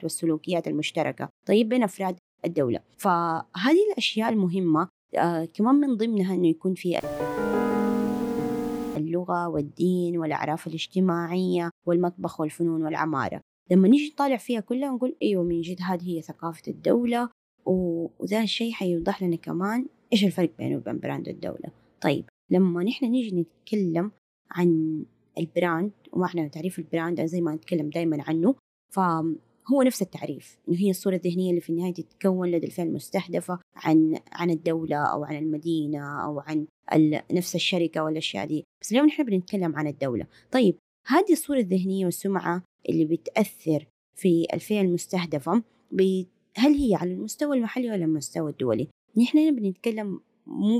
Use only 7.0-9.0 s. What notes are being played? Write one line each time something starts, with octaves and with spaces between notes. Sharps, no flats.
D3 D5
D3 B4
G#3 A#4
B3 G#4
G#3
B3
D3
A#3
D3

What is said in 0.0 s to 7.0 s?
والسلوكيات المشتركة طيب بين أفراد الدولة. فهذه الأشياء المهمة آه كمان من ضمنها أنه يكون في